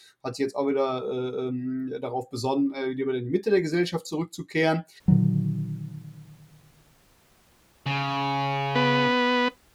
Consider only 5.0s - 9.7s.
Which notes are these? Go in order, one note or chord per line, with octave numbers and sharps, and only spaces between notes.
A#2 D3 D#3 F#3
C#3
B3 B4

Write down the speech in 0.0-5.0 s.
hat sich jetzt auch wieder äh, ähm, darauf besonnen, äh, wieder in die Mitte der Gesellschaft zurückzukehren.